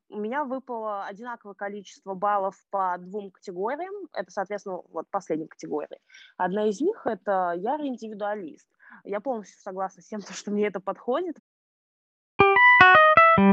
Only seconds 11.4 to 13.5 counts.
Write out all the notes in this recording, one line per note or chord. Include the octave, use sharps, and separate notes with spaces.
G4
B5
F#4
D#5
E5
G3